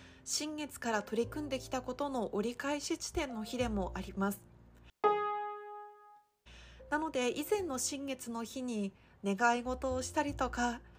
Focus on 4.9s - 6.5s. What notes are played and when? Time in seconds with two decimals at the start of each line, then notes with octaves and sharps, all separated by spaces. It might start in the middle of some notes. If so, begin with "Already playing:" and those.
5.04 G#4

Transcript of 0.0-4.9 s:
新月から取り組んできたことの折り返し地点の日でもあります。